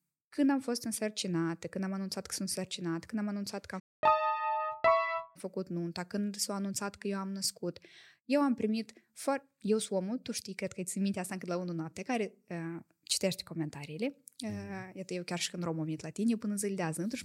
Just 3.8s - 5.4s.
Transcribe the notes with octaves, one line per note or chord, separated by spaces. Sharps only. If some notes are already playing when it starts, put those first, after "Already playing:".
D#5 A5 D#6
E5 B5 C#6